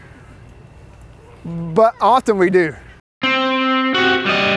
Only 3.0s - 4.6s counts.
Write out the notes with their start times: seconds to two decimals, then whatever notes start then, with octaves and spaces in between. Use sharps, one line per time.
3.23 C4
3.94 F#4 G4
4.26 G3 D#5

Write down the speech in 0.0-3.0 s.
but often we do